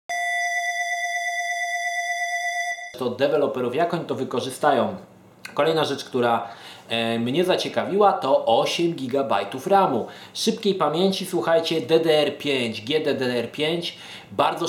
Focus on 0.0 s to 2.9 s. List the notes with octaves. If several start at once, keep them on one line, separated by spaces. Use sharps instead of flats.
F5 B6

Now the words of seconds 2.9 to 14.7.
to od deweloperów, jak oni to wykorzystają. Kolejna rzecz, która e, mnie zaciekawiła to 8 GB RAMu. Szybkiej pamięci, słuchajcie, DDR5, GDDR5 bardzo